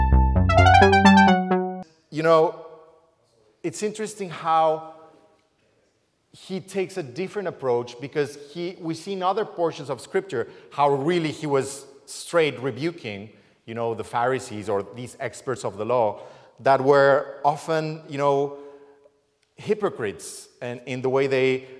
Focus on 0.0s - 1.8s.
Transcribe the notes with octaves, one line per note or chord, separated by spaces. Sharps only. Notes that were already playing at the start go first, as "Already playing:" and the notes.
Already playing: C2 A5
C2
F#2
E5
F#2 F5
F#5
G5
G3 G#5
G5
G3 A5
G5
F#3 F#5
F#3